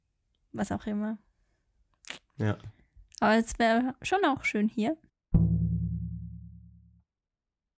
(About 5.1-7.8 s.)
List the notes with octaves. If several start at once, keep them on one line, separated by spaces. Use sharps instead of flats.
D2 A2 E3 F3